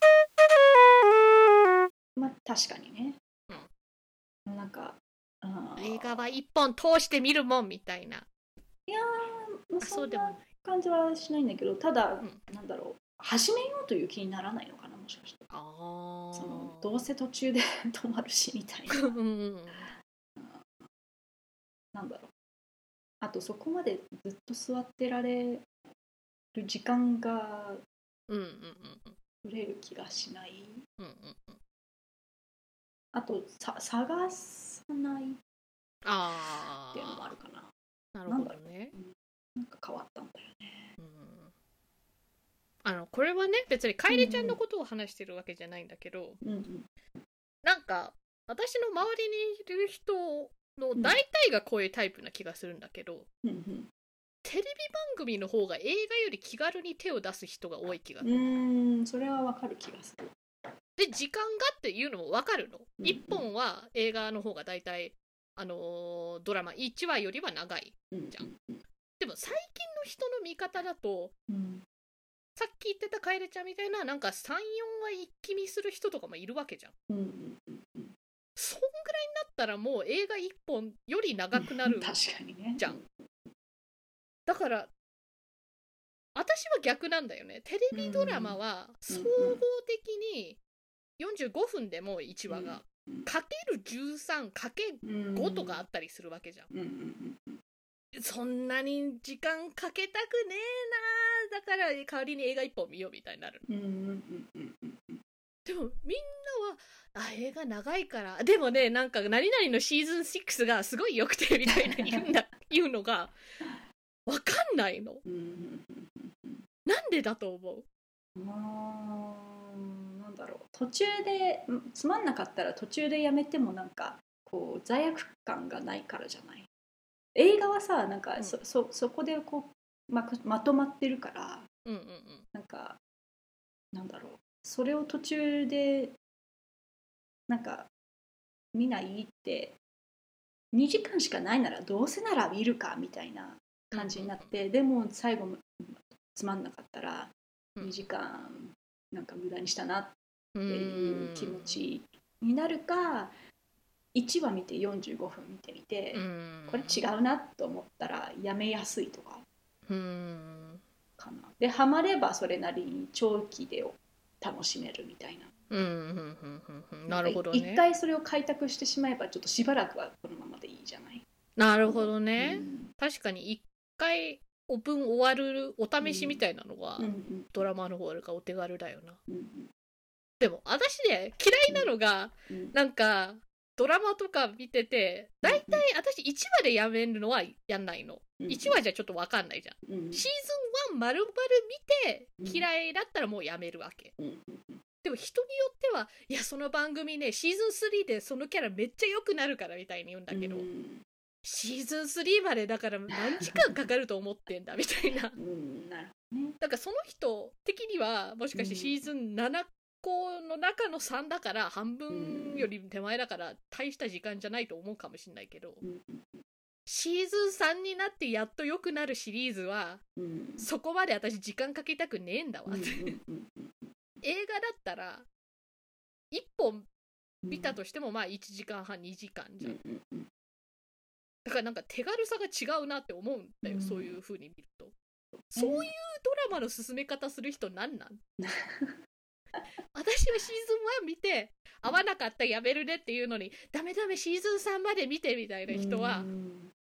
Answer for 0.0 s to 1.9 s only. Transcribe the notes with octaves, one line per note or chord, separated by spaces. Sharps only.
D#5
D#5
D#5
C#5
B4
G#4
A4
G#4
F#4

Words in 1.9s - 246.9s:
まあ確かにね。なんかあー。映画は一本通して見るもんみたいな。いやー、まあ、あそんな感じはしないんだけどただ、ん。なんだろう始めようという気にならないのかなもしかして。あー。そのどうせ途中で止まるしみたいな。うんうんなんだろう。あとそこまでずっと座ってられる時間がうんうんうん取れる気がしない。うんうんうん。あとさ探さないっあていうのもああるかな。なるほどね。なんか変わったんだよね。うんあのこれはね別に楓ちゃんのことを話してるわけじゃないんだけど、うんうんなんか私の周りにいる人の大体がこういうタイプな気がするんだけど、うんテレビ番組の方が映画より気軽に手を出す人が多い気がする。うんそれはわかる気がするで時間がっていうのも分かるの。うん一本は映画の方が大体 あのードラマ1話よりは長い。うんじゃんでも最近の人の見方だとうん さっき言ってた楓ちゃんみたいななんか34話 一気見する人とかもいるわけじゃん。そんぐらいにな ったらもう映画1本より長くなる確かにね。じゃん。だから私は逆なんだよね。テレビドラマは総合的に 45分でも1話がうん。かける13かけうん5とかあったりするわけじゃん そんなに時間かけたくねえなだから代わりに映画一本見ようみたいになるでもみんなはあ映画長いから。でもねなんか何々のシーズン6がすごい良くてみたいな言うんだ 言うのが わかんないの。なんでだと思う？なんだろう。途中でうんつまんなかったら途中でやめてもなんかこう罪悪感がないからじゃない？映画はさなんかそ,、そそこでこうままとまってるからうんうんうん。なんかなんだろう。それを途中でなんか見ないって 2時間しかないならどうせなら見るかみたいな 感じになって、でも最後つまんなかったらうん。2時間 なんか無駄にしたなっうていう気持ちになるか 1話見て45分見てみて、うん。これ違うなと思ったらやめやすいとかうん。かな。でハマればそれなりに長期で楽しめるみたいな。うんうんうんうん。うんなるほど一ね回それを開拓してしまえばちょっとしばらくはこのままでいいじゃない？なるほどね、うん。確かに一回オープン終わるお試しみたいなのは、うんうん。ドラマの方がお手軽だよな。うんでも私ね嫌いなのが、うん。なんか ドラマとか見てて大体私1話でやめるのはやんないの、うん1話じゃちょっとわかんないじゃん。うんシー ズン1丸々 見てうん。嫌いだったらもうやめるわけ、うんでも人によってはいやその番組ねシーズン 3でそのキャラめっちゃ良くなるからみたいに言うんだけど、うん シーズン3までだから何時間かかると思ってんだみたいな。だからその人的にはもしかしてシーズン7 個の中の3だから半分より手前だから大した時間じゃないと思うかもしれないけどうん。シーズン 3になってやっと良くなるシリーズはうん。そこまで私時間かけたくねえんだわ。うんって映画だったら 1本 うん見たとしてもまあ1時間半2時間じゃん。だからなんか手軽さが違うなって思うんだよ、うん。そういう風に見ると。そういうドラマの進め方する人なんなん？私はシーズン1見て合わなかったやめるねっていうのにダメダメシーズン3まで見てみたいな人はうん。